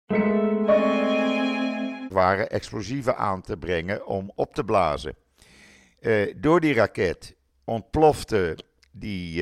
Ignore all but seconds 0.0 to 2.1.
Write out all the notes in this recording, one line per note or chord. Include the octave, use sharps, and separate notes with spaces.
G#3 A3 B3 A#4 E5 C#7
C4 D5 D#5 G#5 C#6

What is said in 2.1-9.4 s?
waren explosieven aan te brengen om op te blazen. Uh, door die raket ontplofte die